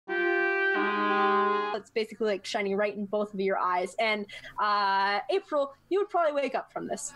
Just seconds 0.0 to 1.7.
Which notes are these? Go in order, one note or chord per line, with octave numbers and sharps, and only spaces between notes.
F4 G4
G#3 D#4
G4
G#4